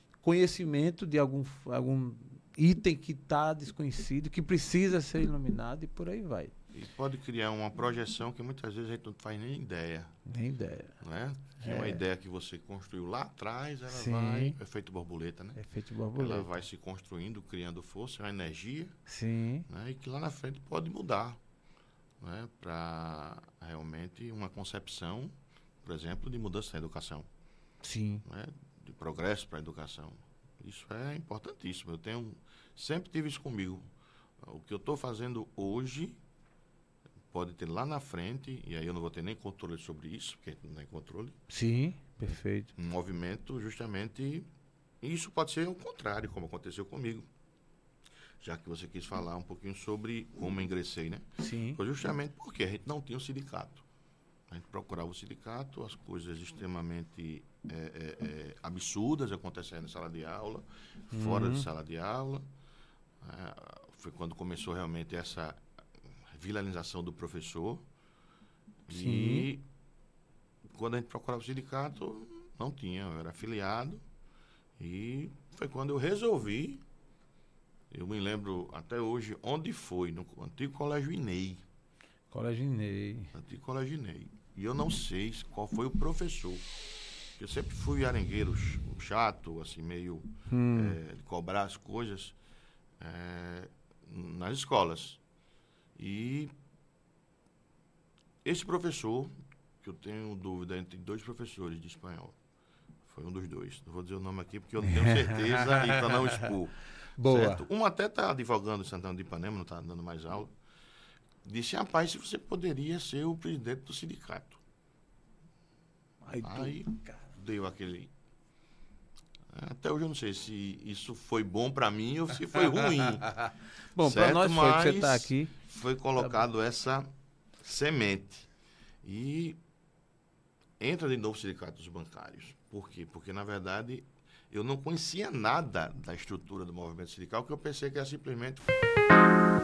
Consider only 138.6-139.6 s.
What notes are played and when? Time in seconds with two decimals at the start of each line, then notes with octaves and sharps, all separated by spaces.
138.69 C5
138.83 A#4
138.97 G#4
139.10 F3 G#3 C4 D#4 F#4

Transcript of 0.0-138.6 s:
conhecimento de algum, algum item que está desconhecido, que precisa ser iluminado e por aí vai. E pode criar uma projeção que muitas vezes a gente não faz nem ideia. Nem ideia. Né? Que é. uma ideia que você construiu lá atrás, ela Sim. vai. Efeito borboleta, né? Efeito borboleta. Ela vai se construindo, criando força, uma energia. Sim. Né? E que lá na frente pode mudar. Né? Para realmente uma concepção, por exemplo, de mudança na educação. Sim. Né? De progresso para a educação. Isso é importantíssimo. Eu tenho sempre tive isso comigo. O que eu estou fazendo hoje pode ter lá na frente, e aí eu não vou ter nem controle sobre isso, porque não tem controle. Sim, perfeito. Um movimento justamente. E isso pode ser o contrário, como aconteceu comigo. Já que você quis falar um pouquinho sobre como ingressei, né? Sim. Foi justamente porque a gente não tinha um sindicato. A gente procurava o sindicato, as coisas extremamente é, é, é, absurdas acontecendo na sala de aula, uhum. fora de sala de aula. É, foi quando começou realmente essa vilanização do professor. Sim. E quando a gente procurava o sindicato, não tinha, eu era afiliado. E foi quando eu resolvi, eu me lembro até hoje onde foi, no antigo Colégio Inei. Colégio Inei. Antigo Colégio Inei. E eu não sei qual foi o professor. Eu sempre fui arengueiro chato, assim, meio hum. é, de cobrar as coisas é, nas escolas. E esse professor, que eu tenho dúvida entre dois professores de espanhol, foi um dos dois. Não vou dizer o nome aqui porque eu não tenho certeza e para não expor. Boa. Certo? Um até está advogando em Santana de Ipanema, não está dando mais aula. Disse, rapaz, se você poderia ser o presidente do sindicato. Aí, deu aquele. Até hoje eu não sei se isso foi bom para mim ou se foi ruim. bom, para nós foi que você está aqui foi colocado tá essa semente. E entra de novo sindicatos bancários. Por quê? Porque, na verdade, eu não conhecia nada da estrutura do movimento sindical, que eu pensei que era simplesmente